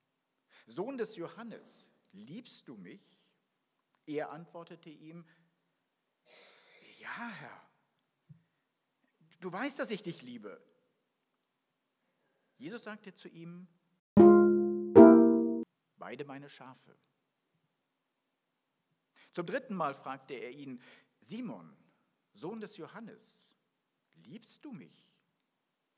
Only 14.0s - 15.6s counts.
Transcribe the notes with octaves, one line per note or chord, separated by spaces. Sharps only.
G#3 F4
A#3 E4 G4 A#4